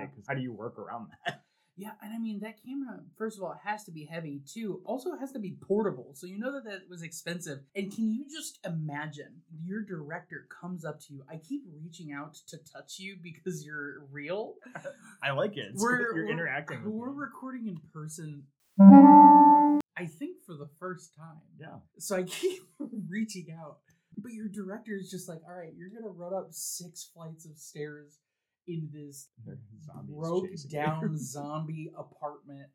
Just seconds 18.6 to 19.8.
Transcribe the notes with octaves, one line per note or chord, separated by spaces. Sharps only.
G3
C#4
D4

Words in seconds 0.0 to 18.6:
Yeah. Because how do you work around that? Yeah, and I mean that camera. First of all, it has to be heavy too. Also, it has to be portable, so you know that that was expensive. And can you just imagine your director comes up to you? I keep reaching out to touch you because you're real. I like it. We're you're we're- interacting. We're recording in person.